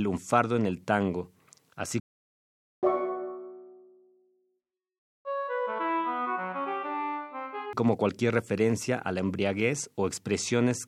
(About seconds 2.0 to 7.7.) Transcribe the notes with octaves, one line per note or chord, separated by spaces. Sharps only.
F#4 D5 E5 C#6
C#5
B4
A3
E4
B3
F#4
F#3
C#4
G4
D4
C4
G#4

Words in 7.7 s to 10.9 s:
como cualquier referencia a la embriaguez o expresiones